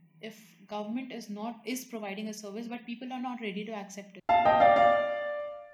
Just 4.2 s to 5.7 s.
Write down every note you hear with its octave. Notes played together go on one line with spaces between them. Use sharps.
F5 A5
D#5 G5
D5 F5
D5 F5